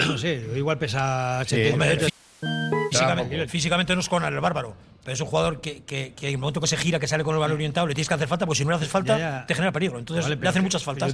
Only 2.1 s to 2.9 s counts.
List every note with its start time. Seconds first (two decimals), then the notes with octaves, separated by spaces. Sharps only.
2.42 D#3 A#3 G6
2.72 G#4 A4 B5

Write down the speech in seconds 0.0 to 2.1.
No sé, igual pesa Sí, 70 hombre, metros.